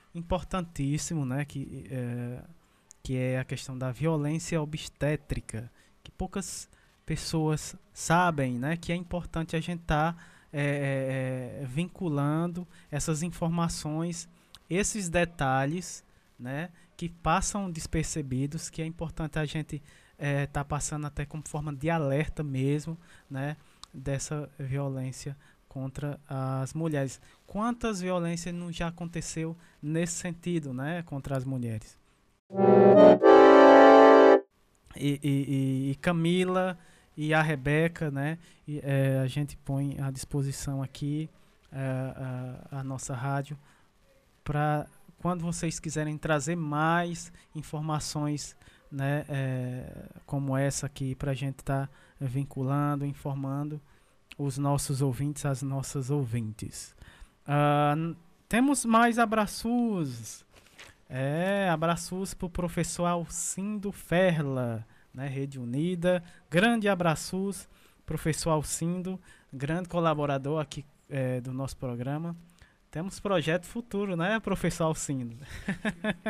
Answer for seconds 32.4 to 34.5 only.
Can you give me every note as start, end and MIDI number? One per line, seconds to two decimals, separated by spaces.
32.53 32.93 44
32.53 32.93 47
32.53 32.93 55
32.94 33.12 47
32.94 33.12 54
32.94 33.12 56
32.94 33.12 57
32.94 33.12 62
32.94 33.12 75
33.23 34.34 61
33.23 34.34 64
33.23 34.34 67
33.23 34.34 69
33.23 34.34 72
33.23 34.34 74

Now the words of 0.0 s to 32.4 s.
importantíssimo, né? Que, é, que é a questão da violência obstétrica, que poucas pessoas sabem, né? Que é importante a gente estar tá é, é, é, vinculando essas informações, esses detalhes, né, que passam despercebidos, que é importante a gente estar é, tá passando até como forma de alerta mesmo, né, dessa violência contra as mulheres. Quantas violências não já aconteceu nesse sentido, né, contra as mulheres?